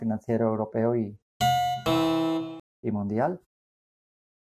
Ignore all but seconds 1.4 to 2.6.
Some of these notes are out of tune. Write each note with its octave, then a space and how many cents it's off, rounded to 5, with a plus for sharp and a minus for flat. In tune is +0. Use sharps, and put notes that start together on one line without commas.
F5 +45 B5 +0
E3 -25 C4 +0